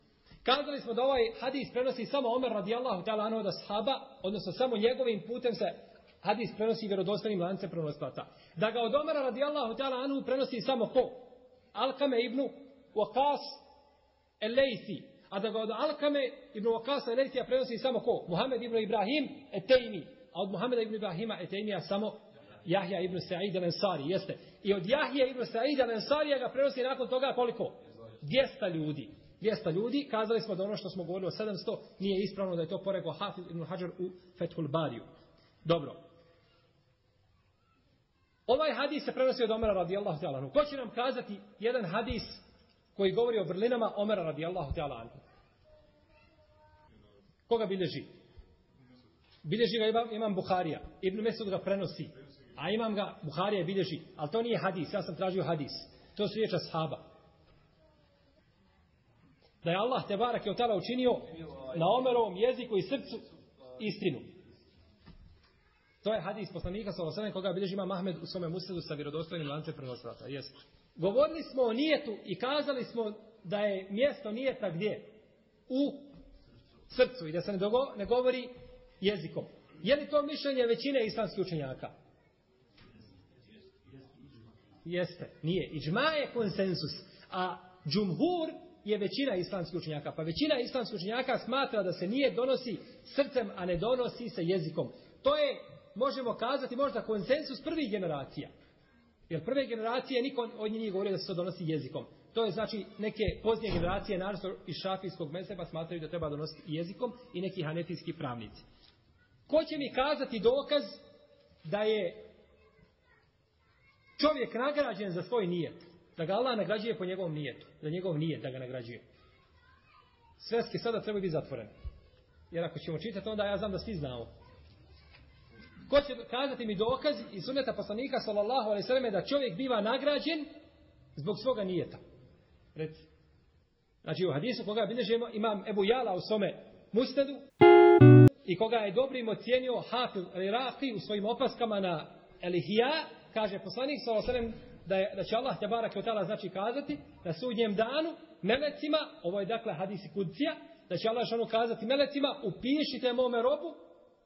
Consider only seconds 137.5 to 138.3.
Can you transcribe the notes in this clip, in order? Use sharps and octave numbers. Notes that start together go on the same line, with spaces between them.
F4 G#4
B2 D4 F#4